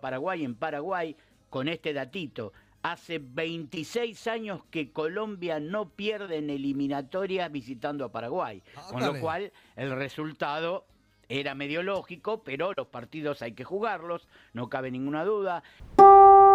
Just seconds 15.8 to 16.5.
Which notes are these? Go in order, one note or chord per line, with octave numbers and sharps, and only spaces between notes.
G4